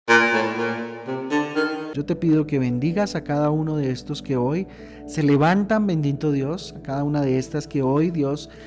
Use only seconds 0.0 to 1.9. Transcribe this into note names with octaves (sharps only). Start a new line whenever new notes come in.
A#2
A2
A#2
C3
D3
D#3